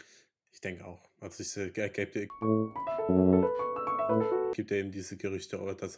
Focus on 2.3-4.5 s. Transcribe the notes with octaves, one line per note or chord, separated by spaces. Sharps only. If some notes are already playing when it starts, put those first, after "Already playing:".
Already playing: C#6
A2 C#6
B5
E5
A4
F#2
A4
B4
C#6
E6
C#6
E5
A2 B4
A4
F#4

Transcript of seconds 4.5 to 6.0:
gibt ja eben diese Gerüchte, dass